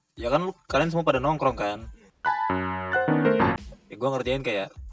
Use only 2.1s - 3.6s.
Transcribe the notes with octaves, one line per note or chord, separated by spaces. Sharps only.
G#5 A5 B5 F#6
F#2
C5 F#5 F#6 A6
D#3 B3 C#4 D4
A3 A#4 C5
G#1 F#2 A#2 A5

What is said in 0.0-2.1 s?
ya kan lu kalian semua pada nongkrong kan?